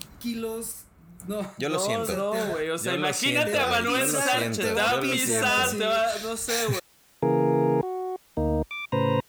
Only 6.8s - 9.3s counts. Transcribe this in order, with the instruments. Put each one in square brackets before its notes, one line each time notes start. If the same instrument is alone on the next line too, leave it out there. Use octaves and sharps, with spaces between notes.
[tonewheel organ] C#3 E3 A#3 G#4 A#4
F#4
D2 A#3 D#4
D6
A2 C#3 B4 C5 A#5